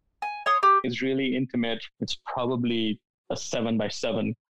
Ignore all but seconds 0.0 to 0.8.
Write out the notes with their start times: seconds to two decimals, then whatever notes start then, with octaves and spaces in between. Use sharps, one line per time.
0.22 G#5
0.46 C#5 C6 D#6
0.63 G4